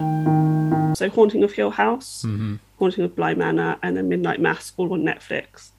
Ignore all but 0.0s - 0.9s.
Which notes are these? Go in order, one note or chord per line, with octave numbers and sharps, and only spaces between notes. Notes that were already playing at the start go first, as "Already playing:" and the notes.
Already playing: D#3 G5
D#3
D#3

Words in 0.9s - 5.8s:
So Haunting of Hill House, Mm-hmm. Haunting of Bly Manor, and then Midnight Mass, all on Netflix.